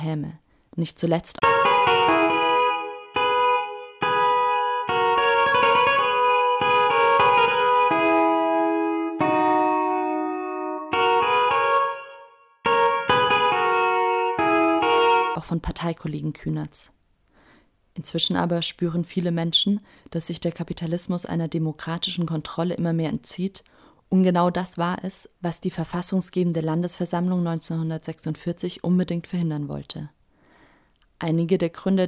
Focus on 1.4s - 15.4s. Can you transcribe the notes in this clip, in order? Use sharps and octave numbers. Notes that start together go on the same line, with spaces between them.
A#4 C#5
G#4 B4
F#4 A#4
E4 G#4
G#4 B4
G#4 B4
G#4 B4
F#4 A#4
A#4 C#5
C#5
B4
A#4 C#5
B4
C#5
G#4 B4
G#4 B4
A#4 C#5
G#4 B4
A#4
G#4 B4
E4 G#4
D#4 F#4
F#4 A#4
G#4 B4
A#4 C#5
A#4 C#5
G#4 B4
G#4 B4
F#4 A#4
E4 G#4
F#4 A#4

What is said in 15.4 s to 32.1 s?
auch von Parteikollegen Kühnerts. Inzwischen aber spüren viele Menschen, dass sich der Kapitalismus einer demokratischen Kontrolle immer mehr entzieht, und genau das war es, was die verfassungsgebende Landesversammlung 1946 unbedingt verhindern wollte. Einige der Gründer